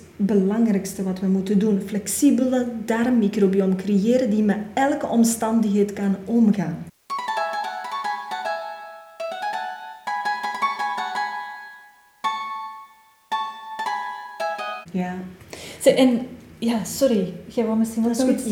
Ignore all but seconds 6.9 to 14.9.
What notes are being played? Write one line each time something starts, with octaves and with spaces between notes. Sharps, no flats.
C#6
B5
A5
E5 G#5
G#5
F#5 A5
B5
A5 C#6
G#5 B5
F#5 A5
E5 G#5
E5
F#5
G#5
F#5 A5
G#5 B5
G#5 B5
G#5 B5
B5
A5 C#6
G#5 B5
F#5 A5
G#5 B5
A5 C#6
A5 C#6
A5
G#5 B5
E5 G#5
D#5 F#5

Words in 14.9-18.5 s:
Ja. En ja, sorry, jij wou misschien wel zoiets goed.